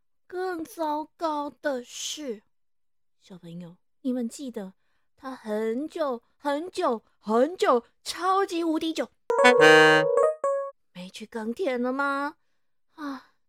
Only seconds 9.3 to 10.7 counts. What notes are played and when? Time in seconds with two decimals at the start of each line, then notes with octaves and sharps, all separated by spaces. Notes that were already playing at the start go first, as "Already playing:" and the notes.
Already playing: A#4 B4
9.38 C#5
9.44 B3
9.59 D#3 C#5
10.17 C#5
10.23 D#5
10.44 C#5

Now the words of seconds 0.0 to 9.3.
更糟糕的是，小朋友，你们记得他很久很久很久，超级无敌久